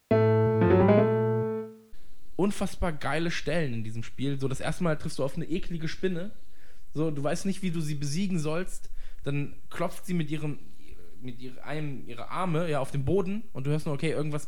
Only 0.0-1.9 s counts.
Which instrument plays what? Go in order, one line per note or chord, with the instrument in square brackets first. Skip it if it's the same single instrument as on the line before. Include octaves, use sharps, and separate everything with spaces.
[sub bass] A2 [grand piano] A3
[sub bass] A#2
A2
[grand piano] F3
[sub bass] F#2
[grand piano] F#3
[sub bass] G2
[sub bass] G#2 [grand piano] G3
[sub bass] A2 [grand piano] G#3
[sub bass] A#2 [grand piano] A3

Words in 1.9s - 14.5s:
unfassbar geile Stellen in diesem Spiel. So, das erste Mal triffst du auf eine eklige Spinne. So, du weißt nicht, wie du sie besiegen sollst. Dann klopft sie mit ihrem mit ihre, einem ihrer Arme ja auf den Boden und du hörst nur, okay, irgendwas